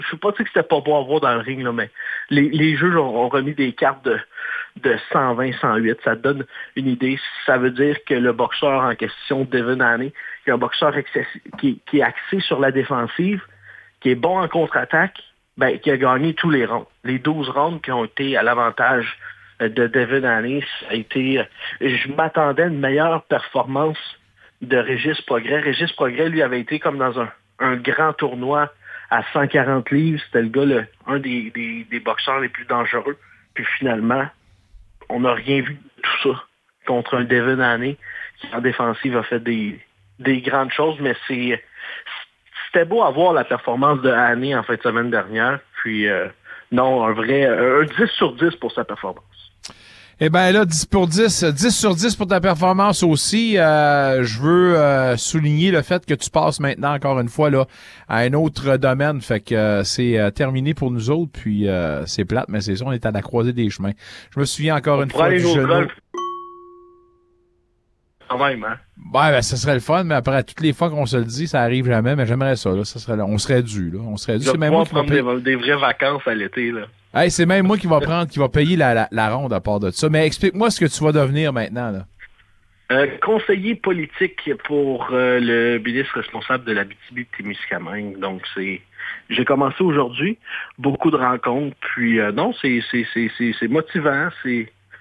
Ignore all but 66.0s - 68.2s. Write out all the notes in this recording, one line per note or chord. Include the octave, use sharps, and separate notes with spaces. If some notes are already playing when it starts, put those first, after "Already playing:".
F4 C#6